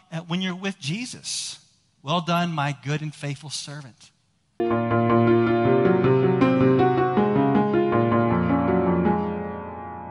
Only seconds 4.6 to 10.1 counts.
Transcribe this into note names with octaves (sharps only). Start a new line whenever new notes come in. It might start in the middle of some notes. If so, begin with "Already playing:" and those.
Already playing: A#3 F4
A#2
A#2
A#2
F4
F4
C3
F#3
C3
F#3
C4
C3
F#4
F#4
G#3
C#3
G#3
F4
A#2
A#2
F2
C#4
F#3
F2
G#3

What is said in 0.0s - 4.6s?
when you're with Jesus. Well done, my good and faithful servant.